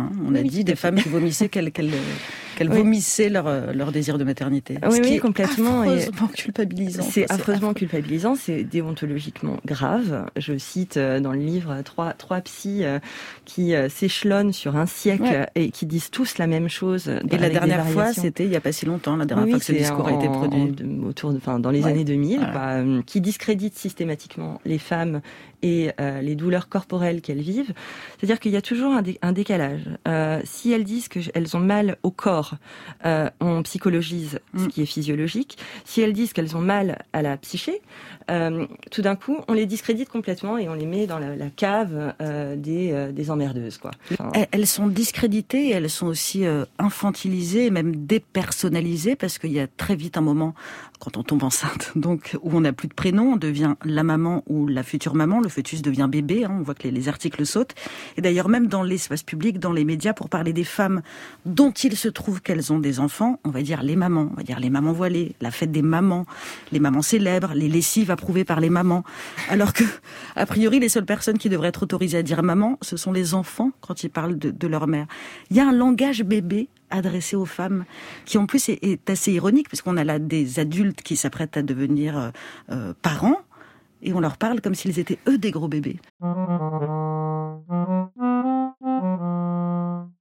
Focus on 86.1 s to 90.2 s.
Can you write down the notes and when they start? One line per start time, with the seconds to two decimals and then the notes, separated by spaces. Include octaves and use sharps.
86.22 F3
86.35 F#3
86.46 F3
86.59 D#3
86.71 D#3
86.79 D3
86.86 D#3
87.69 F3
87.86 F#3
88.19 B3
88.43 C4
88.84 C4
89.01 F#3
89.17 F3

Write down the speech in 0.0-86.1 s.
Hein. On a dit des femmes qui vomissaient qu'elles vomissaient leur, euh, leur désir de maternité. Oui, Ce qui est complètement. Affreusement culpabilisant. C'est affreusement culpabilisant, c'est déontologiquement grave. Je cite euh, dans le livre trois, trois psys euh, qui s'échelonnent sur un siècle et qui disent tous la même chose. Et la dernière fois, c'était il n'y a pas si longtemps, la dernière fois que ce discours a été produit. autour de, enfin, dans les années 2000, qui discrédite systématiquement les femmes et les douleurs corporelles qu'elles vivent. C'est-à-dire qu'il y a toujours un, un décalage. Euh, si elles disent qu'elles ont mal au corps, euh, on psychologise ce mm. qui est physiologique. Si elles disent qu'elles ont mal à la psyché, euh, tout d'un coup, on les discrédite complètement et on les met dans la, cave euh, des, euh, des emmerdeuses. Elles sont discréditées, elles sont aussi infantilisées, même dépersonnalisées, parce qu'il y a très vite un moment, quand on tombe enceinte, donc où on n'a plus de prénom, on devient la maman ou la future maman, le fœtus devient bébé, hein, on voit que les, les articles sautent. Et d'ailleurs, même dans l'espace public, dans les médias, pour parler des femmes dont il se trouve qu'elles ont des enfants, on va dire les mamans, on va dire les mamans voilées, la fête des mamans, les mamans célèbres, les lessives approuvées par les mamans. Alors que, a priori, les seules personnes qui devraient être autorisées à dire maman, ce sont les enfants quand ils parlent de, leur mère. Il y a un langage bébé adressé aux femmes, qui en plus est, assez ironique, puisqu'on a là des adultes qui s'apprêtent à devenir euh, euh, parents, et on leur parle comme s'ils étaient eux des gros bébés.